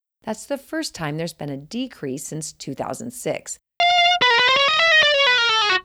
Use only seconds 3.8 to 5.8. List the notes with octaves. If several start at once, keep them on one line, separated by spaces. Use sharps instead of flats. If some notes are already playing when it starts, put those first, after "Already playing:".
Already playing: F5
B4
A#4
B4
C5
C#5
D#5
E5
D#5
D5
C#5
B4
A#4
A4
G#4
F#4